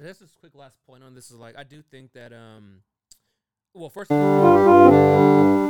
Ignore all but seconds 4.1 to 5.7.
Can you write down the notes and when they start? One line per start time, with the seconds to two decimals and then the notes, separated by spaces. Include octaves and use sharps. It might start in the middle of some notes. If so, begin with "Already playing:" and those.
Already playing: D3 D4
4.19 G3
4.42 G2 F4
4.54 G4
4.65 G2 F4
4.84 C4
4.89 D3 D4
5.12 G3
5.37 G2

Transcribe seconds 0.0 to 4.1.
guess this quick last point on this is like I do think that um well first